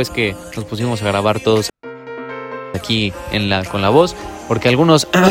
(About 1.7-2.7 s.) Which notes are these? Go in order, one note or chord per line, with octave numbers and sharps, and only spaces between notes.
C3 A#4
A#4
C3
A4 C5
C4 A4 C5